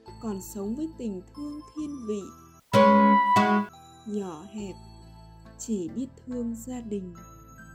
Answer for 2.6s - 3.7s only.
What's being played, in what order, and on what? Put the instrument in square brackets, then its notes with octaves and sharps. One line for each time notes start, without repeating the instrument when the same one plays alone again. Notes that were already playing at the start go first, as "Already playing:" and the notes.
[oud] G#3 C#4 B4 [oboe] B5
[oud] G#3 E4 F#4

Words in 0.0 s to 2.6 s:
còn sống với tình thương thiên vị,